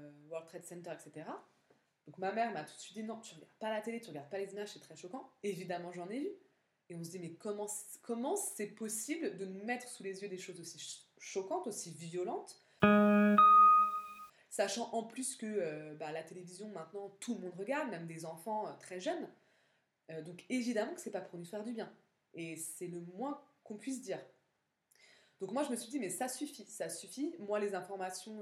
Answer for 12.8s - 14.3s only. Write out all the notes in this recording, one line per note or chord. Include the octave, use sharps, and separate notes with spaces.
G#3
D#6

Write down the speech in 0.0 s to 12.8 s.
World Trade Center, etc. Donc ma mère m'a tout de suite dit non, tu regardes pas la télé, tu regardes pas les images, c'est très choquant. Évidemment, j'en ai vu. Et on se dit mais comment comment c'est possible de nous mettre sous les yeux des choses aussi choquantes, aussi violentes,